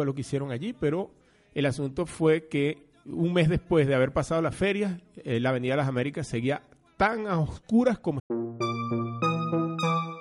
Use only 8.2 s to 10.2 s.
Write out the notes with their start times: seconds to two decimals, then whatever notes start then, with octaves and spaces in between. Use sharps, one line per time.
8.30 A#2
8.60 A#2 D6
8.91 A#2
9.22 E3 D#6
9.52 E3
9.79 D#6
9.83 E3 D6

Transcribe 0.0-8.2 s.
lo que hicieron allí, pero el asunto fue que un mes después de haber pasado la feria, eh, la Avenida de las Américas seguía tan a oscuras como